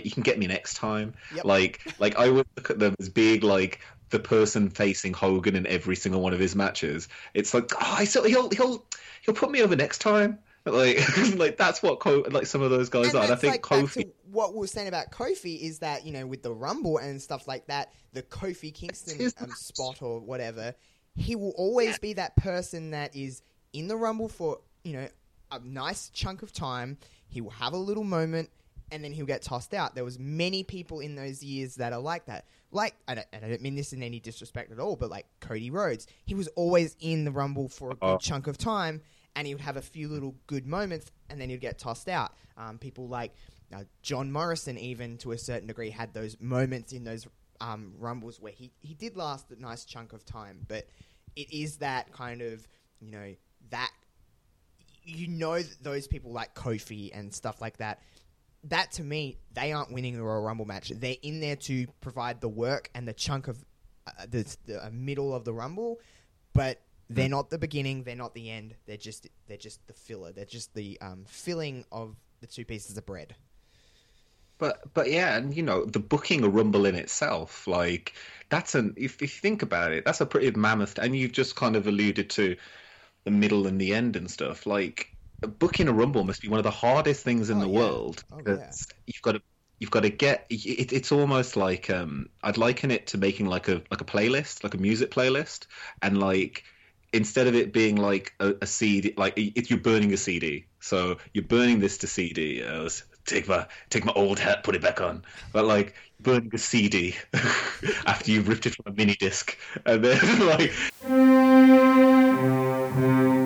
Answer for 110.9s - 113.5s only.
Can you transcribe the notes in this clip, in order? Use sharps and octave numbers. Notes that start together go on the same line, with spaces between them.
C4
C3
C3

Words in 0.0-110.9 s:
You can get me next time." Yep. Like, like I would look at them as being like the person facing Hogan in every single one of his matches. It's like, oh, so he'll he'll he'll put me over next time. Like, like that's what like some of those guys and are. And I think like Kofi. what we were saying about Kofi is that you know with the Rumble and stuff like that, the Kofi Kingston um, spot or whatever, he will always be that person that is in the Rumble for you know a nice chunk of time. He will have a little moment. And then he'll get tossed out. There was many people in those years that are like that. Like I don't, I don't mean this in any disrespect at all, but like Cody Rhodes, he was always in the Rumble for a good chunk of time, and he would have a few little good moments, and then he'd get tossed out. Um, people like uh, John Morrison, even to a certain degree, had those moments in those um, rumbles where he, he did last a nice chunk of time, but it is that kind of you know that you know that those people like Kofi and stuff like that. That to me, they aren't winning the Royal Rumble match. They're in there to provide the work and the chunk of uh, the, the middle of the Rumble, but they're not the beginning. They're not the end. They're just they're just the filler. They're just the um, filling of the two pieces of bread. But but yeah, and you know the booking a rumble in itself, like that's an if, if you think about it, that's a pretty mammoth. And you've just kind of alluded to the middle and the end and stuff. Like booking a rumble must be one of the hardest things in oh, the yeah. world oh, yeah. you've got to you've got to get it, it's almost like um, I'd liken it to making like a like a playlist, like a music playlist, and like instead of it being like a, a CD, like if you're burning a CD, so you're burning this to CD. Uh, take my take my old hat, put it back on. But like burning a CD after you've ripped it from a mini disc, and then like